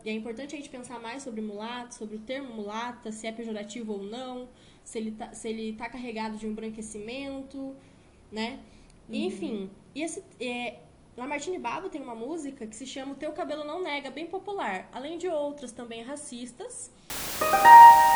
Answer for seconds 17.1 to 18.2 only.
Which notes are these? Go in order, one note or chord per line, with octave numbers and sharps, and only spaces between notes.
D#5
G5
A#5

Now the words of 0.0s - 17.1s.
E é importante a gente pensar mais sobre mulato, sobre o termo mulata, se é pejorativo ou não, se ele tá, se ele tá carregado de um embranquecimento, né? E, Enfim, e esse é, Lamartine Babo tem uma música que se chama O Teu Cabelo Não Nega, bem popular, além de outras também racistas,